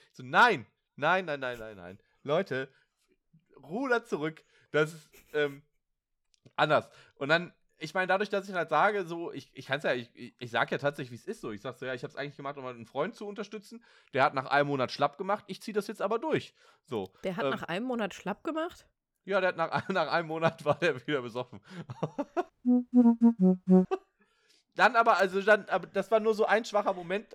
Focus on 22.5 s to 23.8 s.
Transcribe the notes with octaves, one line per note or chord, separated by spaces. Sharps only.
B3
B3
A#3
A#3
F#3
F#3